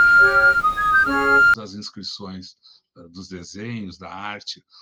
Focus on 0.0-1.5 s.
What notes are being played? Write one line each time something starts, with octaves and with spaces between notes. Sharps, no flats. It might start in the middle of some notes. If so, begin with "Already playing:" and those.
Already playing: F6
G4 C#5
D#6
G#6
G6
C#4 G#4 C#5 F6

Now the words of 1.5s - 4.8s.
das inscrições uh, dos desenhos da arte